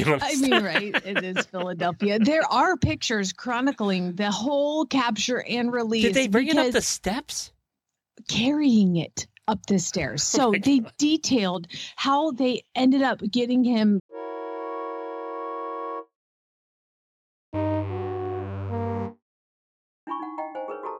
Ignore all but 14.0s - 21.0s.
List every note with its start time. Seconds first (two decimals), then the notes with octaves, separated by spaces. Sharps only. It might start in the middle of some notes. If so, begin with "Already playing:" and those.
14.12 E4 F#4 A#4 C#5
17.54 G2 D#4
17.90 F#4
18.70 A#3
20.07 D4 E4 G#5 B5 C#6
20.19 D#4 F#5
20.38 D#5 F#5 G5 A#5
20.55 C5 F#5 G#5
20.68 G#4 A#4 B4 C#5
20.83 F#4 G4 A4 A5 A#5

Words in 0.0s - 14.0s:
honest. I mean, right? It is Philadelphia. There are pictures chronicling the whole capture and release. Did they bring it up the steps? carrying it up the stairs. So oh my they detailed how they ended up getting him.